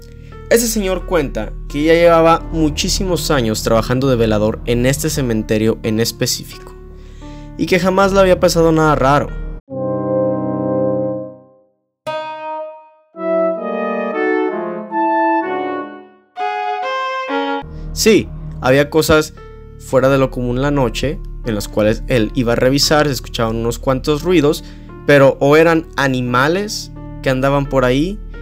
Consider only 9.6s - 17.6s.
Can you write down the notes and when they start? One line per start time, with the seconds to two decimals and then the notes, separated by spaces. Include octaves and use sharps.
9.71 G2 C3 C4 D#4 C5
12.07 D#4
13.17 F#3 E4 E5
13.57 G3 A3 A#3 G#4 D5 D#5
14.13 D#4 F#4 A4
14.50 F3 G#3 A3
14.93 E4 A5
15.42 C#2 G#2 D4 F#4
16.37 G#4 F#5
16.83 C5
17.28 C#4 A#4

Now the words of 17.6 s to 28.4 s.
Sí, había cosas fuera de lo común la noche, en las cuales él iba a revisar, se escuchaban unos cuantos ruidos, pero o eran animales que andaban por ahí,